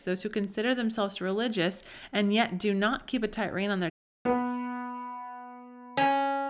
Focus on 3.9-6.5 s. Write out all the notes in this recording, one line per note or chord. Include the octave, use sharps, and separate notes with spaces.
B3 B4
C#4